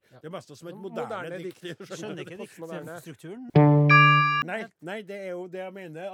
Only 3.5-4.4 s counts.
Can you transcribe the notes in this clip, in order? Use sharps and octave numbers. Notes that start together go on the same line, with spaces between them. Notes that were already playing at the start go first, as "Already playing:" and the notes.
D3
D6 G#6 D7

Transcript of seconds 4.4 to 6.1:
Nei, nei, det er jo det jeg mener.